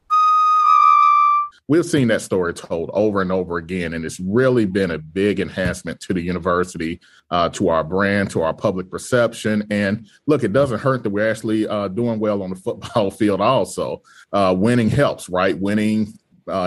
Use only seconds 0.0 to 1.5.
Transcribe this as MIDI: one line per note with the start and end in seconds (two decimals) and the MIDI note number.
0.11 1.30 87
0.62 1.44 86